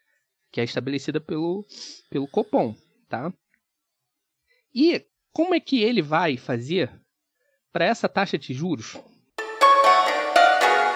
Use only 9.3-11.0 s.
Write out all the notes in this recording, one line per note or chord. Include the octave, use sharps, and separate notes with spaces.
A4
C#5 A5 C#6
A3 F#5
D#3 D4
D5 D#5 F5 F#5
B3 F#4 G#4 A#4